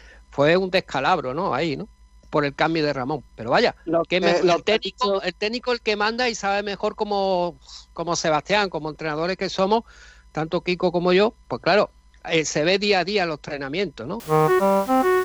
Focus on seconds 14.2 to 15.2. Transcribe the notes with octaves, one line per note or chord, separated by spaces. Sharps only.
D#3
F#4
G3
C4
F#4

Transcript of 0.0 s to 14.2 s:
fue un descalabro, ¿no? Ahí, ¿no? Por el cambio de Ramón. Pero vaya, que, el, técnico, el técnico el que manda y sabe mejor como, como Sebastián, como entrenadores que somos, tanto Kiko como yo, pues claro, eh, se ve día a día los entrenamientos, ¿no?